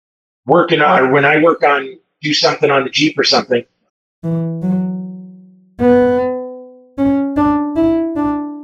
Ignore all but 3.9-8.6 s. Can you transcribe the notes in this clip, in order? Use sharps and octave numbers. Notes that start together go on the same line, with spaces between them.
E3
F#3
B3
C#4
D4
E4
D4